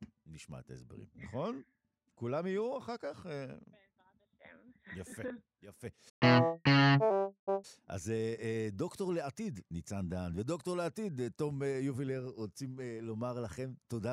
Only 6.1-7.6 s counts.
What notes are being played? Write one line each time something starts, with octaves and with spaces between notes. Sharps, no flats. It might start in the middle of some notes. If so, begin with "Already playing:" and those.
B2 E3
C#3
A3
G3
G3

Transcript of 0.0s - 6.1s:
ונשמע את ההסברים, נכון? כולם יהיו אחר כך? אה? יפה, יפה.